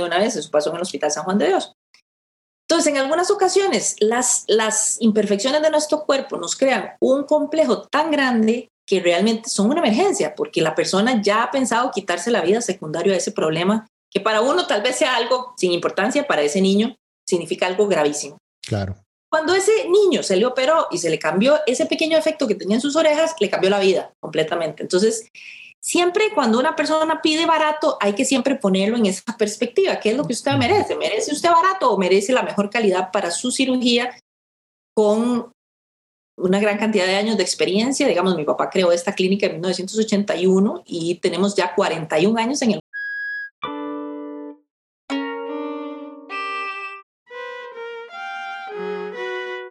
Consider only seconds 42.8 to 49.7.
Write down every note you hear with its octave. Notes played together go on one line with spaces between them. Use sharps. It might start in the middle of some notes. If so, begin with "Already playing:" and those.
G#6
D4 A4 B4 D6
C#4 A#4
D4
G4 E7
B4 C5
A#4
F5 G5
F#3 G#4
F#4 B4